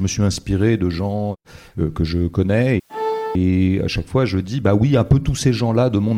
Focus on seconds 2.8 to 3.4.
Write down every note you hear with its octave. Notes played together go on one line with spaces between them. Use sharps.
A4